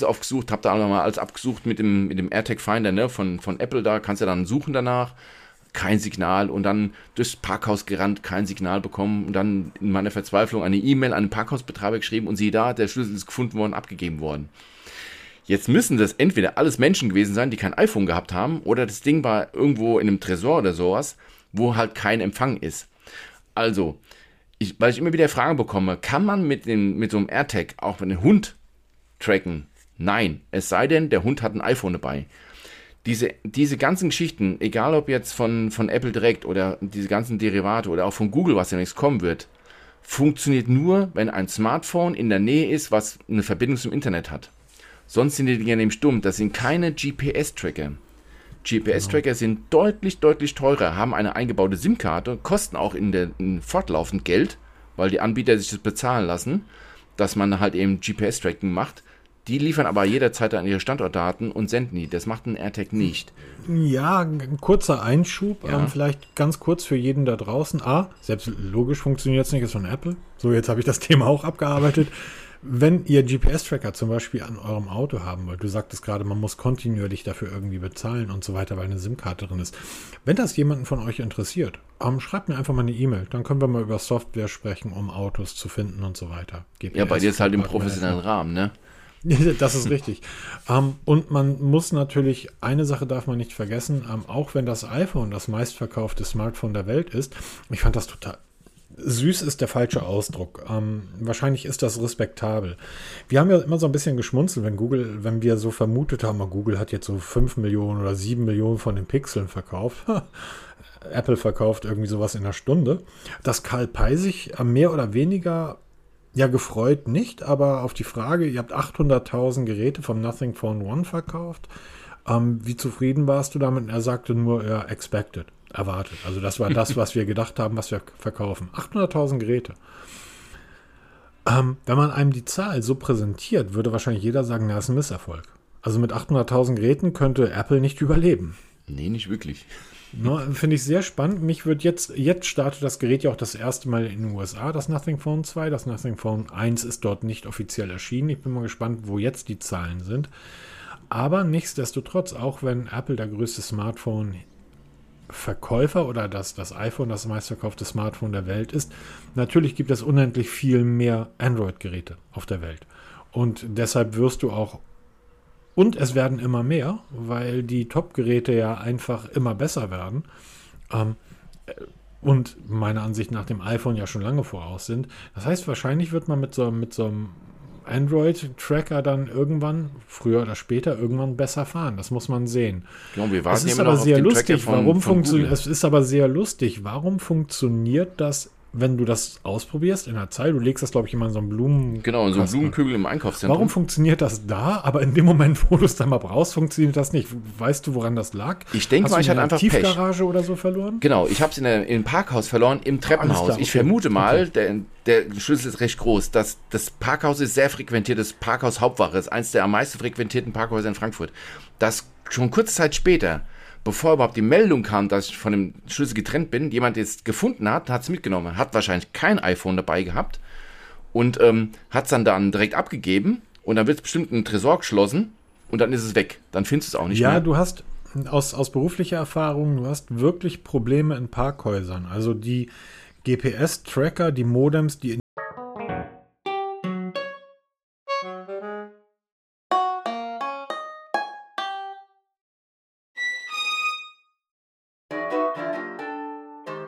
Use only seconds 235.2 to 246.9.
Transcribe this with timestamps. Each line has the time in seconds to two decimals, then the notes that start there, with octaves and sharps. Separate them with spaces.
235.37 A4 C#5 D#5
235.57 B3
235.76 G#3 A#3
235.89 A#1 E2 F#3 A#3 F#4
236.46 G4
236.84 F#3
237.16 C#5
238.08 C#5
238.23 F#3
238.47 G3
238.61 G#3
239.71 F#4
240.06 A#3
240.41 C#4
240.70 D#5
241.14 G#5
241.58 G4
243.17 B6
243.50 D#6
245.11 E2 F#3 D#4 G#4 D5
245.30 B3 D#4 F#4 B4 E5 F#5
245.55 D3 E3 G3 D4 E4 F4
245.73 F#3 A#3 F4 G4
245.99 D4 A4 G5
246.66 D#3 G#3 G4 C5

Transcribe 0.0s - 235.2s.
aufgesucht, habe da auch nochmal alles abgesucht mit dem, mit dem AirTag Finder ne, von, von Apple. Da kannst du dann suchen danach. Kein Signal. Und dann durchs Parkhaus gerannt, kein Signal bekommen. Und dann in meiner Verzweiflung eine E-Mail an den Parkhausbetreiber geschrieben. Und siehe da, der Schlüssel ist gefunden worden, abgegeben worden. Jetzt müssen das entweder alles Menschen gewesen sein, die kein iPhone gehabt haben, oder das Ding war irgendwo in einem Tresor oder sowas, wo halt kein Empfang ist. Also, ich, weil ich immer wieder Fragen bekomme, kann man mit, dem, mit so einem AirTag auch einen Hund tracken? Nein, es sei denn, der Hund hat ein iPhone dabei. Diese, diese ganzen Geschichten, egal ob jetzt von, von Apple direkt oder diese ganzen Derivate oder auch von Google, was demnächst kommen wird, funktioniert nur, wenn ein Smartphone in der Nähe ist, was eine Verbindung zum Internet hat. Sonst sind die Dinger nämlich dumm. Das sind keine GPS-Tracker. GPS-Tracker sind deutlich, deutlich teurer, haben eine eingebaute SIM-Karte, kosten auch in der in fortlaufend Geld, weil die Anbieter sich das bezahlen lassen, dass man halt eben GPS-Tracking macht. Die liefern aber jederzeit an ihre Standortdaten und senden die. Das macht ein AirTag nicht. Ja, ein kurzer Einschub, Ja. ähm, vielleicht ganz kurz für jeden da draußen. A, selbst logisch funktioniert es nicht, ist von Apple. So, jetzt habe ich das Thema auch abgearbeitet. Wenn ihr GPS-Tracker zum Beispiel an eurem Auto haben wollt, du sagtest gerade, man muss kontinuierlich dafür irgendwie bezahlen und so weiter, weil eine SIM-Karte drin ist. Wenn das jemanden von euch interessiert, ähm, schreibt mir einfach mal eine E-Mail. Dann können wir mal über Software sprechen, um Autos zu finden und so weiter. Ja, bei dir ist halt im professionellen Rahmen, ne? das ist richtig. ähm, und man muss natürlich, eine Sache darf man nicht vergessen, ähm, auch wenn das iPhone das meistverkaufte Smartphone der Welt ist, ich fand das total. Süß ist der falsche Ausdruck. Ähm, wahrscheinlich ist das respektabel. Wir haben ja immer so ein bisschen geschmunzelt, wenn Google, wenn wir so vermutet haben, oh, Google hat jetzt so 5 Millionen oder 7 Millionen von den Pixeln verkauft. Apple verkauft irgendwie sowas in einer Stunde. Dass Karl Pei sich äh, mehr oder weniger ja, gefreut nicht, aber auf die Frage, ihr habt 800.000 Geräte vom Nothing Phone One verkauft. Ähm, wie zufrieden warst du damit? Er sagte nur, ja, expected, erwartet. Also das war das, was wir gedacht haben, was wir verkaufen. 800.000 Geräte. Ähm, wenn man einem die Zahl so präsentiert, würde wahrscheinlich jeder sagen, na, ist ein Misserfolg. Also mit 800.000 Geräten könnte Apple nicht überleben. Nee, nicht wirklich. Ne, Finde ich sehr spannend. Mich wird jetzt, jetzt startet das Gerät ja auch das erste Mal in den USA, das Nothing Phone 2. Das Nothing Phone 1 ist dort nicht offiziell erschienen. Ich bin mal gespannt, wo jetzt die Zahlen sind. Aber nichtsdestotrotz, auch wenn Apple der größte Smartphone-Verkäufer oder das, das iPhone das meistverkaufte Smartphone der Welt ist, natürlich gibt es unendlich viel mehr Android-Geräte auf der Welt. Und deshalb wirst du auch und es werden immer mehr, weil die Top-Geräte ja einfach immer besser werden. Ähm, äh, und meiner Ansicht nach dem iPhone ja schon lange voraus sind. Das heißt, wahrscheinlich wird man mit so, mit so einem Android-Tracker dann irgendwann, früher oder später, irgendwann besser fahren. Das muss man sehen. Genau, wir warten Es ist aber sehr lustig. Von, warum funktioniert? Es ist aber sehr lustig. Warum funktioniert das, wenn du das ausprobierst in der Zeit? Du legst das, glaube ich, immer in so einen Blumen. Genau, in so einem Kasten. Blumenkübel im Einkaufszentrum. Warum funktioniert das da, aber in dem Moment, wo du es dann mal brauchst, funktioniert das nicht? Weißt du, woran das lag? Ich denke mal, ich hatte eine einfach Pech. Tiefgarage oder so verloren? Genau, ich habe es in der- im Parkhaus verloren, im Treppenhaus. klar, Ich okay. vermute mal, Okay. der, der Schlüssel ist recht groß. Das, das Parkhaus ist sehr frequentiert, das Parkhaus Hauptwache ist eines der am meisten frequentierten Parkhäuser in Frankfurt. Das schon kurze Zeit später, bevor überhaupt die Meldung kam, dass ich von dem Schlüssel getrennt bin, jemand jetzt gefunden hat, hat es mitgenommen, hat wahrscheinlich kein iPhone dabei gehabt und ähm, hat es dann, dann direkt abgegeben und dann wird bestimmt ein Tresor geschlossen und dann ist es weg. Dann findest du es auch nicht Ja, mehr. du hast aus, aus beruflicher Erfahrung, du hast wirklich Probleme in Parkhäusern. Also die GPS-Tracker, die Modems, die in